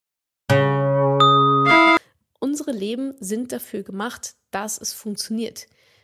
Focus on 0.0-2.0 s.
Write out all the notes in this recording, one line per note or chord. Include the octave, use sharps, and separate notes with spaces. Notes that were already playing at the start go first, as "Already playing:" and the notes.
C#3
D#6
E4 F5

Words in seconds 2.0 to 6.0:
Unsere Leben sind dafür gemacht, dass es funktioniert.